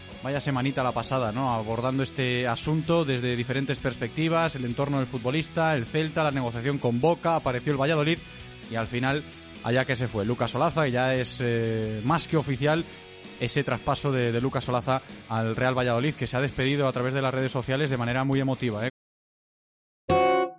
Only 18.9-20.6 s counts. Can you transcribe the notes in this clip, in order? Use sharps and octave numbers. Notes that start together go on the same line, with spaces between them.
C#4 F4 F#4 C5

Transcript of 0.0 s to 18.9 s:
Vaya semanita la pasada, ¿no? Abordando este asunto desde diferentes perspectivas, el entorno del futbolista, el Celta, la negociación con Boca, apareció el Valladolid y al final allá que se fue Lucas Olaza y ya es eh, más que oficial ese traspaso de, Lucas Olaza al Real Valladolid que se ha despedido a través de las redes sociales de manera muy emotiva, ¿eh?